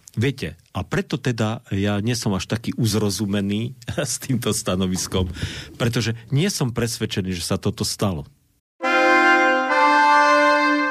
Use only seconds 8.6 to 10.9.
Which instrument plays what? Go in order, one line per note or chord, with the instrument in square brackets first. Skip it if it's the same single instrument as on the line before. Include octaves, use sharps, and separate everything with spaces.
[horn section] C4 D#4 C5 [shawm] F4
[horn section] D4 [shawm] C5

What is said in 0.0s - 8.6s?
Viete, a preto teda ja nie som až taký uzrozumený s týmto stanoviskom, pretože nie som presvedčený, že sa toto stalo.